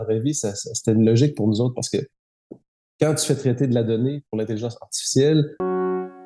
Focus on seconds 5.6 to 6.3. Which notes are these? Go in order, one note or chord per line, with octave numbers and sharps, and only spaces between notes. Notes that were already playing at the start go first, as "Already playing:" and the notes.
Already playing: F#3 C#4 F#4